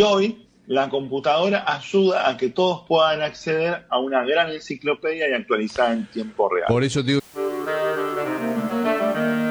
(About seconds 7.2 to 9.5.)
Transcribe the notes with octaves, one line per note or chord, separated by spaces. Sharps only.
D3 G4
F#4
D#3 A4
G4
D3 G4
F#4
D3
C3 D#4
A#3
D3 A3
F#3 A#3
A3 D4
G3 A3
D#3 A#3